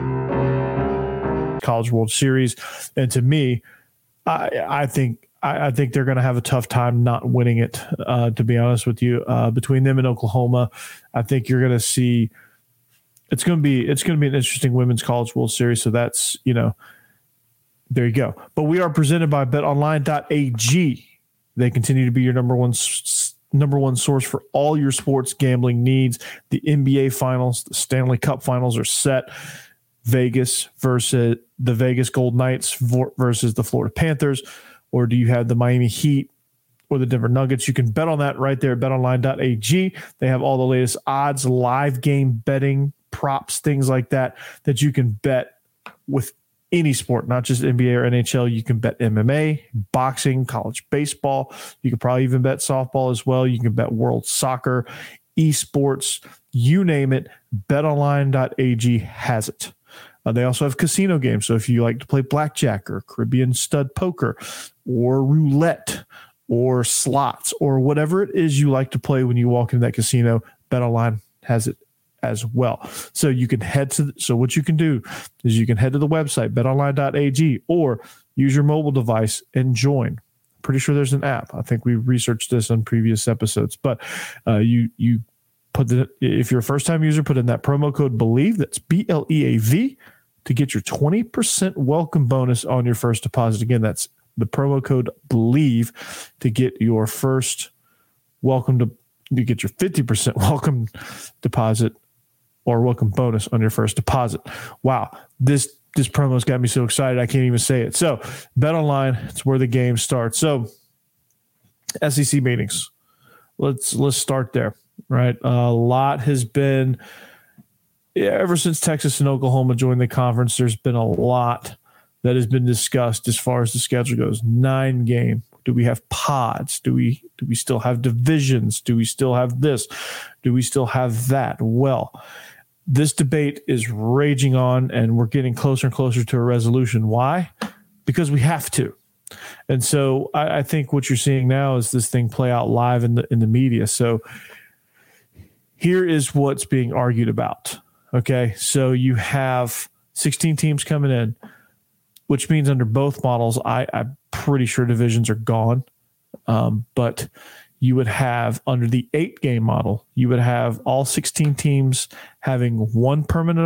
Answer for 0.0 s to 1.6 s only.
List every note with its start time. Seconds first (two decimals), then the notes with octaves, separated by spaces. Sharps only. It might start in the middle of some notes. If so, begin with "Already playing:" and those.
Already playing: C2 C3 F3
0.29 C2 C3 F3 A#3 C#4
0.76 C#2 C#3 G3
1.23 C2 C3 D#3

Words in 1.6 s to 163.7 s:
College World Series. And to me, I, I think I, think they're going to have a tough time not winning it. Uh, to be honest with you, uh, between them and Oklahoma, I think you're going to see it's going to be it's going to be an interesting Women's College World Series. So that's you know there you go. But we are presented by BetOnline.ag. They continue to be your number one number one source for all your sports gambling needs. The NBA Finals, the Stanley Cup Finals are set. Vegas versus the Vegas Gold Knights versus the Florida Panthers, or do you have the Miami Heat or the Denver Nuggets? You can bet on that right there at betonline.ag. They have all the latest odds, live game betting, props, things like that that you can bet with any sport, not just NBA or NHL. You can bet MMA, boxing, college baseball. You could probably even bet softball as well. You can bet world soccer, esports, you name it. BetOnline.ag has it. Uh, they also have casino games. So if you like to play blackjack or Caribbean stud poker or roulette or slots or whatever it is you like to play when you walk into that casino, BetOnline has it as well. So you can head to, so what you can do is you can head to the website, betonline.ag, or use your mobile device and join. Pretty sure there's an app. I think we researched this on previous episodes, but uh, you, you, Put the if you're a first time user, put in that promo code Bleav that's B L E A V to get your 20% welcome bonus on your first deposit. Again, that's the promo code Bleav to get your first welcome to you get your 50% welcome deposit or welcome bonus on your first deposit. Wow, this this promo's got me so excited I can't even say it. So, bet online, it's where the game starts. So, SEC meetings. Let's let's start there. Right, a lot has been yeah, ever since Texas and Oklahoma joined the conference. There's been a lot that has been discussed as far as the schedule goes. Nine game. Do we have pods? Do we do we still have divisions? Do we still have this? Do we still have that? Well, this debate is raging on and we're getting closer and closer to a resolution. Why? Because we have to. And so I, I, think what you're seeing now is this thing play out live in the in the media. So here is what's being argued about. Okay. So you have 16 teams coming in, which means under both models, I, I'm pretty sure divisions are gone. Um, but you would have under the eight game model, you would have all 16 teams having one permanent